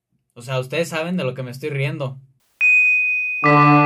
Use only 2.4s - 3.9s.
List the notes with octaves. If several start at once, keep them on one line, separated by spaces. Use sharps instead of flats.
D#7
D3 D6 B6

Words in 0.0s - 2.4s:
O sea, ustedes saben de lo que me estoy riendo.